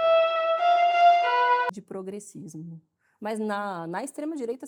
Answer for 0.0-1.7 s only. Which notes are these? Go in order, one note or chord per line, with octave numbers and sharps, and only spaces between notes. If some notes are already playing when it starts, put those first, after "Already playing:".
Already playing: E5
F5
F5
B4